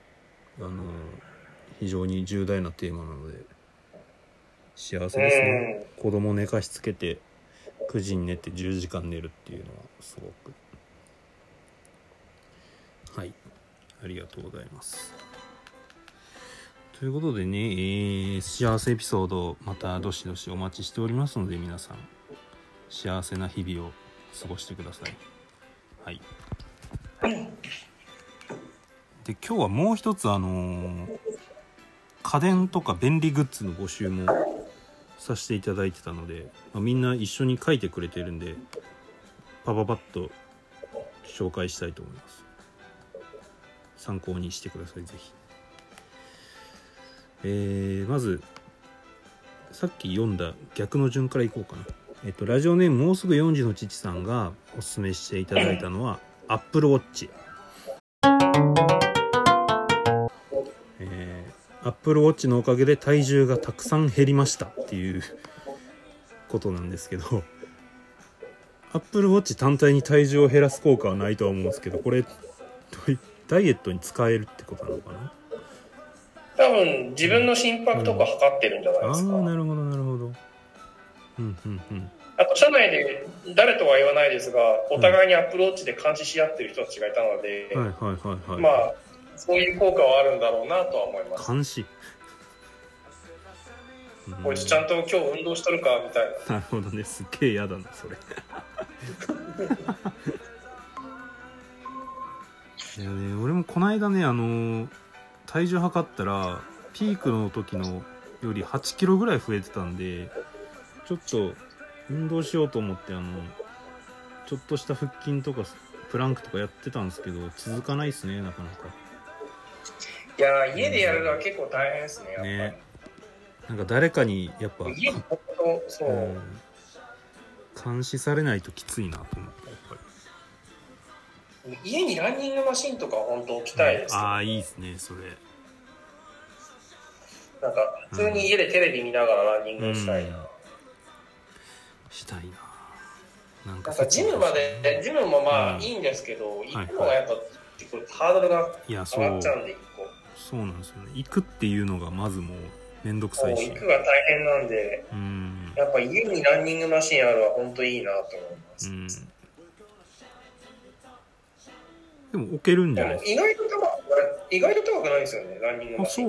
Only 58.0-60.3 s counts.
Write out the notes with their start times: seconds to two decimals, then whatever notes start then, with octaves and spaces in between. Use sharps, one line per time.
58.23 C#4
58.40 F#3
58.54 D3
58.76 E3
58.89 F#3
59.01 G4
59.15 A#4
59.33 B3
59.46 F4
59.68 A3
59.89 A#4
60.06 A#2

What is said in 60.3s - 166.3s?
えー、Apple Watch のおかげで体重がたくさん減りましたっていう ことなんですけど Apple Watch 単体に体重を減らす効果はないとは思うんですけどこれ ダイエットに使えるってことなのかな？多分自分の心拍とか測ってるんじゃないああですか。ーなるほどなるほど。うんうんうん。あと、社内で誰とは言わないですが、お互いにアップローチで監視し合ってる人たちがいたので、はいはいはいはいまあ、そういう効果はあるんだろうなとは思います。監視こいつちゃんと今日運動しとるかみたいな。なるほどね。すっげえ嫌だなそれ。いやね俺もこの間ねあの体重測ったらピークの時の より8キロぐらい増えてたんで ちょっと運動しようと思ってあのちょっとした腹筋とかプランクとかやってたんですけど続かないですねなかなかいやー、家でやるのは結構大変ですね、やっぱり。ね。なんか誰かにやっぱ家に本当、そう、うん。監視されないときついなと思ってやっぱり。家にランニングマシンとか本当置きたいです、ああいいですねそれ。なんか、普通に家でテレビ見ながらランニングしたい。な。うん。したいな。なんかジムまで、ジムもまうん。あいいんですけど、い。行くのがやっぱ、結構ハードルが上がっちゃうんで。そうなんですよね行くっていうのがまずもうめんどくさいし行くが大変なんで、うんやっぱ家にランニングマシンあるは本当いいなと思います。うんでも置けるんじでゃないですも意外と高く意外と高くないですよね、ランニングマシン。